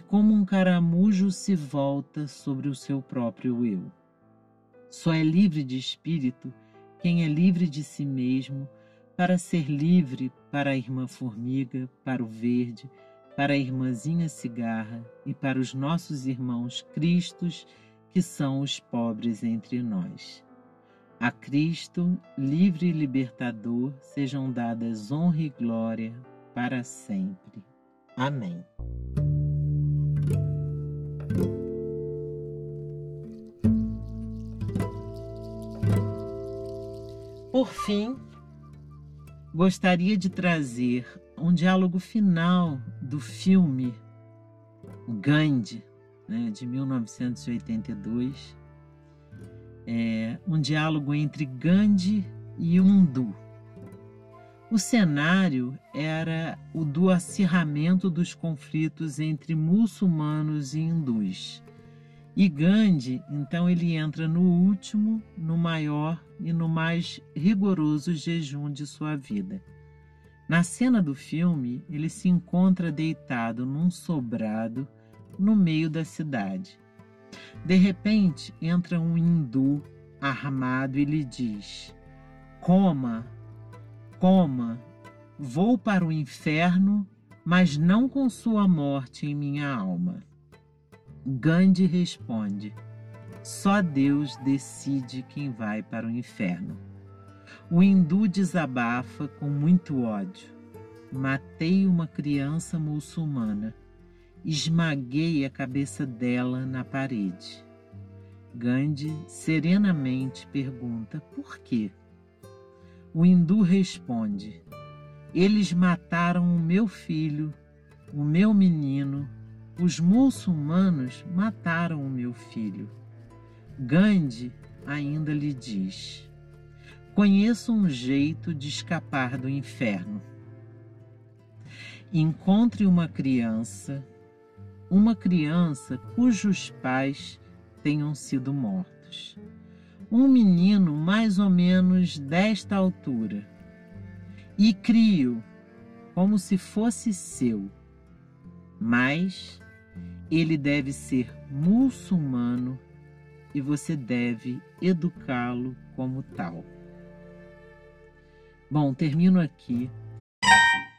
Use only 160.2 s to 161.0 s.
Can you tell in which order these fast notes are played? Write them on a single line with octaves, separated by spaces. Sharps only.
B5 A#5 G5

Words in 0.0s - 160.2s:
como um caramujo se volta sobre o seu próprio eu. Só é livre de espírito quem é livre de si mesmo para ser livre para a irmã formiga, para o verde, para a irmãzinha cigarra e para os nossos irmãos cristos, que são os pobres entre nós. A Cristo, livre e libertador, sejam dadas honra e glória para sempre. Amém. Por fim, gostaria de trazer um diálogo final do filme Gandhi, né, de 1982. É, um diálogo entre Gandhi e Undu. O cenário era o do acirramento dos conflitos entre muçulmanos e hindus. E Gandhi, então, ele entra no último, no maior e no mais rigoroso jejum de sua vida. Na cena do filme, ele se encontra deitado num sobrado no meio da cidade. De repente, entra um hindu armado e lhe diz: Coma, coma, vou para o inferno, mas não com sua morte em minha alma. Gandhi responde: Só Deus decide quem vai para o inferno. O hindu desabafa com muito ódio. Matei uma criança muçulmana. Esmaguei a cabeça dela na parede. Gandhi serenamente pergunta: Por quê? O hindu responde: Eles mataram o meu filho, o meu menino, os muçulmanos mataram o meu filho. Gandhi ainda lhe diz: Conheço um jeito de escapar do inferno. Encontre uma criança, uma criança cujos pais tenham sido mortos. Um menino mais ou menos desta altura. E crio como se fosse seu. Mas ele deve ser muçulmano e você deve educá-lo como tal. Bom, termino aqui